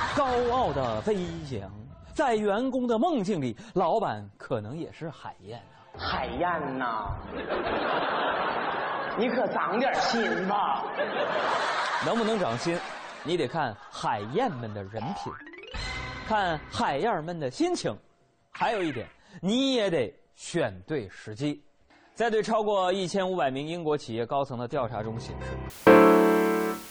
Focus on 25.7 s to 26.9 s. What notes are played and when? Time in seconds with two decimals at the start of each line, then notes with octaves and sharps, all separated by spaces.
25.87 F#3 A3 D4 E4 C5